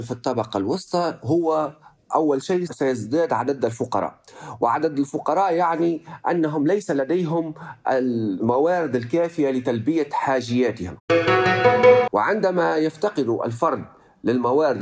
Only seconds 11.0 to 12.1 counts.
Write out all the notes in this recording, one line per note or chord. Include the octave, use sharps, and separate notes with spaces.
E3
F#3
F#3
B3
B3